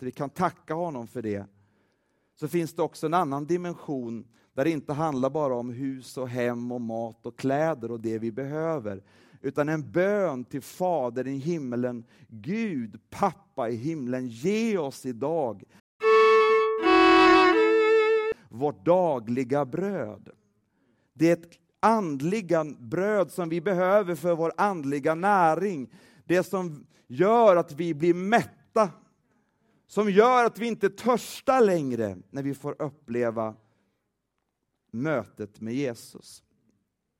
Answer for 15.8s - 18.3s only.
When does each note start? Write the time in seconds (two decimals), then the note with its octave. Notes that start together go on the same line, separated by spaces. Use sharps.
16.03 A4 C#6
16.81 E4 F#4
17.56 A4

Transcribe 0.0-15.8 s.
Vi kan tacka honom för det. Så finns det också en annan dimension där det inte handlar bara om hus och hem och mat och kläder och det vi behöver. Utan en bön till Fadern i himlen. Gud, pappa i himlen, ge oss idag